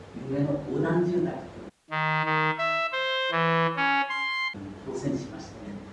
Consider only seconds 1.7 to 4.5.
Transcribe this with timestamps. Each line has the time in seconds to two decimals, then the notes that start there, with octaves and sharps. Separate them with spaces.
1.90 D#3
2.25 D#3
2.58 E5
2.92 C5
3.31 E3
3.76 C#4
4.09 C6